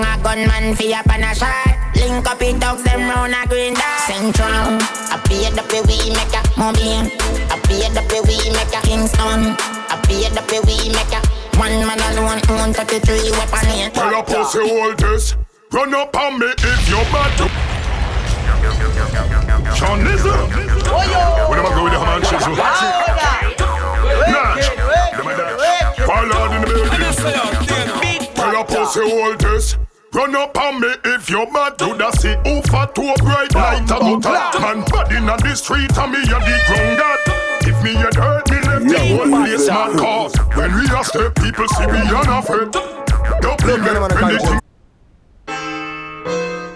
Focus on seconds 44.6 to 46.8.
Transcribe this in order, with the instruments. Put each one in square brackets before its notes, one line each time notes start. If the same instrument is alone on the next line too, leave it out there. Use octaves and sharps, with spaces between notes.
[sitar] D#3 C4 A4
[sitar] F3 D#4 C5 [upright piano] B4